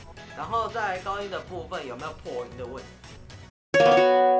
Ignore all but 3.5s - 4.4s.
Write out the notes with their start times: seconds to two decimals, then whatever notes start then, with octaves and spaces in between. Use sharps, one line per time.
3.74 C#5
3.80 A#3
3.86 B3
3.91 C#5
3.97 F#4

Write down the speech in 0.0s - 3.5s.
然后在高音的部分有没有破音的问题？